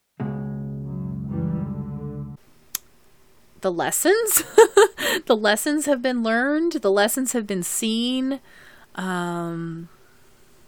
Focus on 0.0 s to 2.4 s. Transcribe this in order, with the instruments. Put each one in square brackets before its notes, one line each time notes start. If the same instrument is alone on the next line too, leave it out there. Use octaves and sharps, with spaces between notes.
[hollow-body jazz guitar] C#2 B2 G#3
[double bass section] F#2
F#2 E3 G3
D3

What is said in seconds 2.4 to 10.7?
the lessons the lessons have been learned the lessons have been seen um